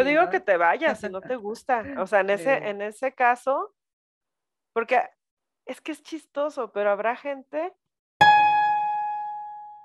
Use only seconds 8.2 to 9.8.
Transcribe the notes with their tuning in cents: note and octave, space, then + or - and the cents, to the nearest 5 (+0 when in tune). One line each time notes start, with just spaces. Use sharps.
G#5 +15